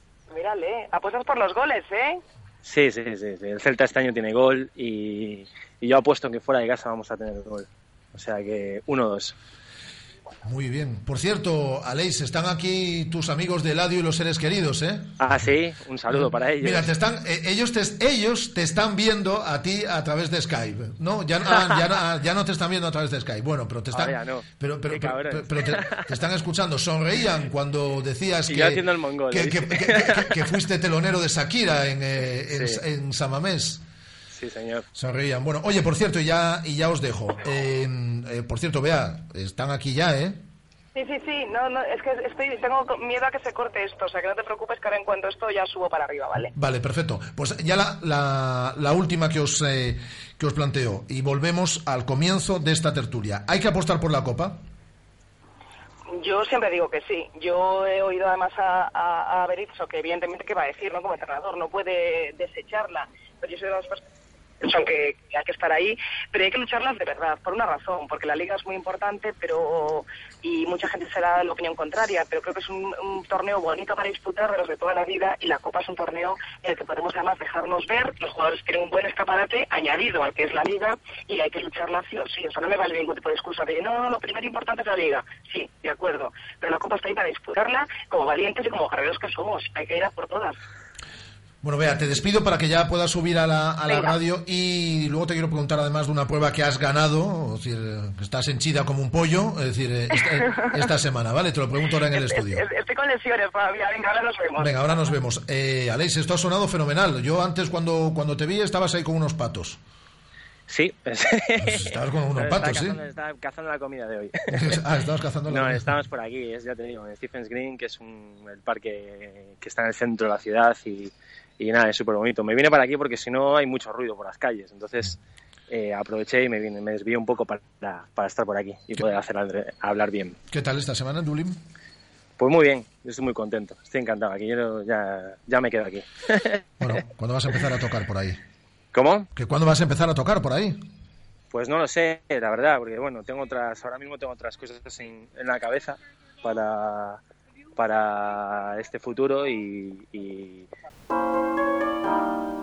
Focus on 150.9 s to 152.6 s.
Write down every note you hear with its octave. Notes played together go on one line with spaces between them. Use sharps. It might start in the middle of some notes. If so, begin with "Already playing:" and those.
A#3 C#4 E4 C5
C5
C#5
D5
G3 A#3 D#4 G5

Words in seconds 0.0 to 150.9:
Mírale, apuestas por los goles, ¿eh? Sí, sí, sí, sí. El Celta este año tiene gol y, y yo apuesto que fuera de casa vamos a tener gol. O sea que 1-2. Muy bien. Por cierto, Aleix, están aquí tus amigos de Eladio y los seres queridos, ¿eh? Ah, sí, un saludo para ellos. Mira, te están, eh, ellos, te, ellos te están viendo a ti a través de Skype, ¿no? Ya, ah, ya, no- ah, ya no te están viendo a través de Skype. Bueno, pero te están, Ahora ya no. pero, pero, te, te están escuchando. Sonreían cuando decías Y que, yo haciendo el mongol, que, que- que- que- que fuiste telonero de Shakira en, eh, en, Sí. en Samamés. Sí, señor. Sonreían. Bueno, oye, por cierto, y ya, y ya os dejo. Eh, eh, por cierto, vea, están aquí ya, ¿eh? Sí, sí, sí, no, no, es que estoy, tengo miedo a que se corte esto, o sea que no te preocupes que ahora en cuanto esto ya subo para arriba, ¿vale? Vale, perfecto. Pues ya la, la, la última que os, eh, que os planteo. Y volvemos al comienzo de esta tertulia. ¿Hay que apostar por la Copa? Yo siempre digo que sí. Yo he oído además a, a, a Berizzo que evidentemente que va a decir, ¿no? Como entrenador, no puede desecharla. Pero yo soy de las personas son que, que hay que estar ahí, pero hay que lucharlas de verdad, por una razón, porque la liga es muy importante, pero y mucha gente será la opinión contraria, pero creo que es un, torneo bonito para disputar de los de toda la vida y la Copa es un torneo en el que podemos además dejarnos ver, los jugadores tienen un buen escaparate añadido al que es la liga y hay que lucharla sí o sí, o sea, no me vale ningún tipo de excusa de no, lo primero importante es la liga, sí, de acuerdo, pero la Copa está ahí para disputarla como valientes y como guerreros que somos, hay que ir a por todas. Bueno, vea, te despido para que ya puedas subir a la, a la radio y luego te quiero preguntar además de una prueba que has ganado, es decir, eh, que estás henchida como un pollo, es decir, eh, esta, esta semana, ¿vale? Te lo pregunto ahora en el estudio. Es- Estoy con lesiones todavía, venga, ahora nos vemos. Venga, ahora nos vemos. Eh, Aleix, esto ha sonado fenomenal. Yo antes cuando, cuando te vi estabas ahí con unos patos. Sí. estabas con unos patos, ¿sí? cazando, estaba cazando la comida de hoy. ah, estabas cazando la No, comida. estábamos por aquí, es, ya te digo, en Stephens Green, que es un, el parque que está en el centro de la ciudad y, y nada, es súper bonito. Me vine para aquí porque si no hay mucho ruido por las calles, entonces eh, aproveché y me vine, me desvié un poco para, para estar por aquí y poder hacer hablar bien. ¿Qué tal esta semana en Dublín? Pues muy bien, estoy muy contento, estoy encantado aquí, yo ya, ya me quedo aquí. Bueno, ¿cuándo vas a empezar a tocar por ahí? ¿Cómo? ¿Que cuándo vas a empezar a tocar por ahí? Pues no lo sé, la verdad, porque bueno, tengo otras, ahora mismo tengo otras cosas en, en la cabeza para, para este futuro y, y-